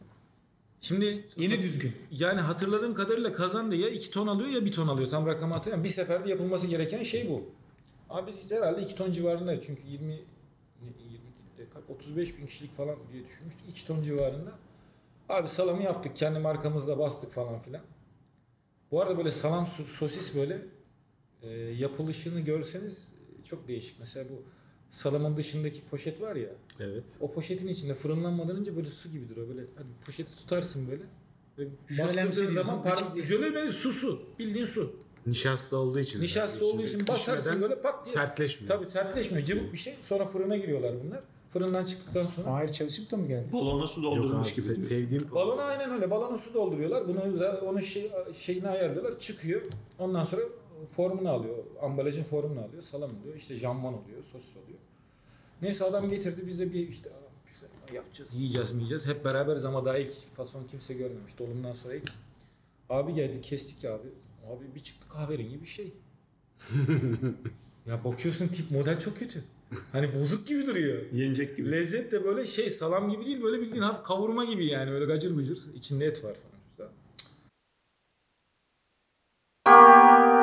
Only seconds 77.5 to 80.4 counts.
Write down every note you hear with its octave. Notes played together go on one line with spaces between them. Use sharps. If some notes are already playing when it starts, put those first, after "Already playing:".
A#3 B3 G4 C#6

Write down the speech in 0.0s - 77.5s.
Şimdi Yeni düzgün. yani hatırladığım kadarıyla kazan da ya 2 ton alıyor ya 1 ton alıyor. Tam rakamı hatırlamıyorum. Bir seferde yapılması gereken şey bu. Abi biz işte herhalde 2 ton civarında çünkü 20 ne, 20 değil de kaç- 35 bin kişilik falan diye düşünmüştük. 2 ton civarında. Abi salamı yaptık. Kendi markamızla bastık falan filan. Bu arada böyle salam sos- sosis böyle e, yapılışını görseniz e, çok değişik. Mesela bu salamın dışındaki poşet var ya. Evet. O poşetin içinde fırınlanmadan önce böyle su gibidir o böyle. Hani poşeti tutarsın böyle. böyle Jölemsi bastırdığın zaman parmak değil. jöle böyle su su. Bildiğin su. Nişasta olduğu için. Nişasta olduğu için basarsın böyle pat diye. Sertleşmiyor. Tabii sertleşmiyor. Cıvık bir şey. Sonra fırına giriyorlar bunlar. Fırından çıktıktan sonra. Hayır çalışıp da mı geldi? Balona su Yok abi, doldurmuş gibi. se- diyorsun. sevdiğim Balona aynen öyle. Balona su dolduruyorlar. Bunu onun şey, şeyini ayarlıyorlar. Çıkıyor. Ondan sonra formunu alıyor. Ambalajın formunu alıyor. Salam oluyor. İşte jambon oluyor. Sos oluyor. Neyse adam getirdi. Biz de bir işte "Aa, işte yapacağız. Yiyeceğiz mi yiyeceğiz. Hep beraberiz ama daha ilk fason kimse görmemiş. Dolumdan sonra ilk. Abi geldi kestik abi. Abi bir çıktı kahverengi bir şey. ya bakıyorsun tip model çok kötü. Hani bozuk gibi duruyor. Yenecek gibi. Lezzet de böyle şey salam gibi değil böyle bildiğin hafif kavurma gibi yani öyle gacır gucur. İçinde et var sonuçta.